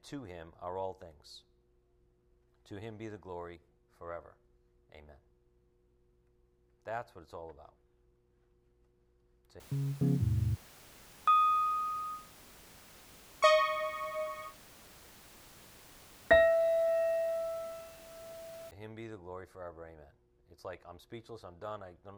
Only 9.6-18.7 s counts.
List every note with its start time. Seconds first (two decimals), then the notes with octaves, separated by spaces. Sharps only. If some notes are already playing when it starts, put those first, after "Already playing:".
9.72 C#3
10.01 C#3 F3 B3
10.20 D#2 G#2 B2
11.27 D#6
13.42 D#5 C#6
16.31 E5 A#6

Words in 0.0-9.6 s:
to him are all things. To him be the glory forever. Amen. That's what it's all about. To